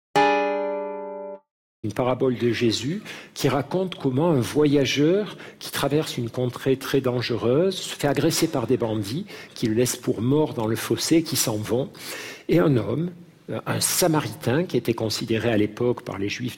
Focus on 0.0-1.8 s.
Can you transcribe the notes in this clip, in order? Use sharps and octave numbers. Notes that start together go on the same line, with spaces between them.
G3 D4 G#4